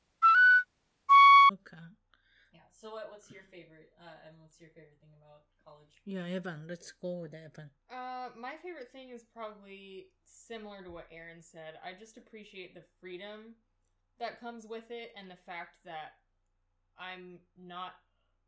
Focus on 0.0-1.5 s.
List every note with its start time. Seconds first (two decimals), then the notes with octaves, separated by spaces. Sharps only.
0.23 E6
0.35 F#6
1.09 C#6